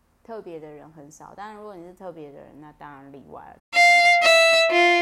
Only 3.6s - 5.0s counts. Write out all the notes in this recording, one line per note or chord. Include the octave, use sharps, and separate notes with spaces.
F5
E5
F4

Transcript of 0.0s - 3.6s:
特别的人很少，当然如果你是特别的人，那当然例外了。